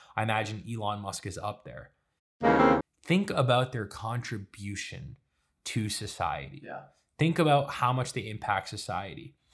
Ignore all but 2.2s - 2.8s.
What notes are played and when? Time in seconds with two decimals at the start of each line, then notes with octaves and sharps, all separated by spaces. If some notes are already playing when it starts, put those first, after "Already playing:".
2.42 D#2 C#3 E3 G#3 A#3
2.58 A#3 C4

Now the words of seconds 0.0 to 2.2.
I imagine Elon Musk is up there.